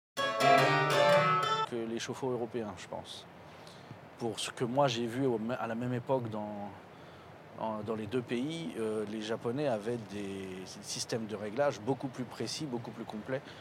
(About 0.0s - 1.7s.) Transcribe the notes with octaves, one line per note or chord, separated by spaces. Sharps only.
A3 C#5
C#3 A#3 C4 E4
D3 D#4 G4
F3 A4 C#5 D5
D#3 F#3
A4